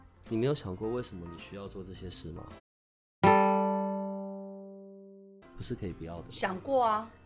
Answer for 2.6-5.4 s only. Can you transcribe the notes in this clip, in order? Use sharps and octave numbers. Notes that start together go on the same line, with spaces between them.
G3 A4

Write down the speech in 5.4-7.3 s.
不是可以不要的？想过啊，